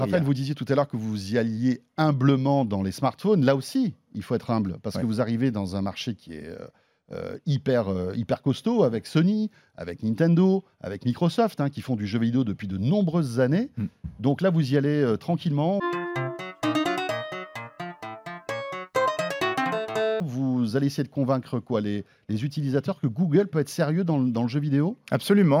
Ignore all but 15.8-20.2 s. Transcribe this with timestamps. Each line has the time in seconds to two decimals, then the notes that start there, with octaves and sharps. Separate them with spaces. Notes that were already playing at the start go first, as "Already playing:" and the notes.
Already playing: F4
15.93 F3
16.16 C3
16.39 F#3
16.63 A#2 D#4
16.75 D#4
16.85 F#3 F4
16.98 F#4
17.09 A#2 D#5
17.32 F#3
17.55 A#2
17.80 F3
18.02 A2
18.26 F3
18.49 A#2 C#5
18.72 F#3
18.95 A2 C5
19.07 D#5
19.19 F3 D#5
19.30 C#5
19.41 A2 F#4
19.57 C4
19.66 F3
19.72 A3
19.88 A2
19.95 A3